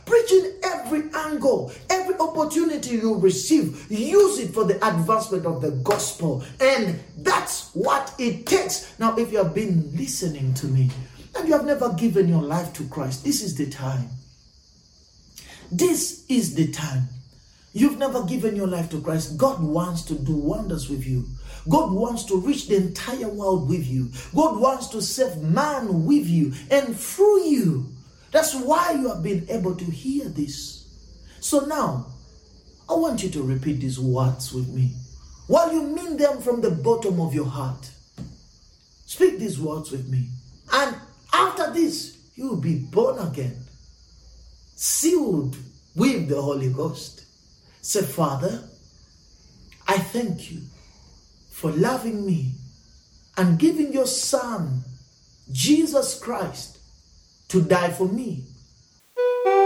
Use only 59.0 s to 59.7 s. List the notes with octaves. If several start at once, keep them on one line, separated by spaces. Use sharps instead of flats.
B4
G4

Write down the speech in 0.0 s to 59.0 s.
Preach in every angle, every opportunity you receive. Use it for the advancement of the gospel. And that's what it takes. Now, if you have been listening to me and you have never given your life to Christ, this is the time. This is the time. You've never given your life to Christ. God wants to do wonders with you. God wants to reach the entire world with you. God wants to save man with you and through you. That's why you have been able to hear this. So now, I want you to repeat these words with me while you mean them from the bottom of your heart. Speak these words with me. And after this, you will be born again, sealed with the Holy Ghost. Say, Father, I thank you for loving me and giving your Son, Jesus Christ, to die for me.